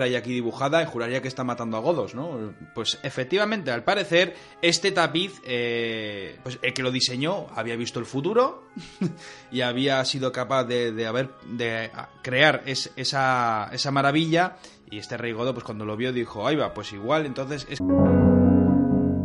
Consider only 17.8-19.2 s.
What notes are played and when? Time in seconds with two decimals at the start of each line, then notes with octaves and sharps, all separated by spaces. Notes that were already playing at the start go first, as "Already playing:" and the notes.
Already playing: F#2
17.89 C#4
17.98 F#1
18.05 B3
18.21 F#1
18.44 C#3
18.67 C#3
18.91 F#1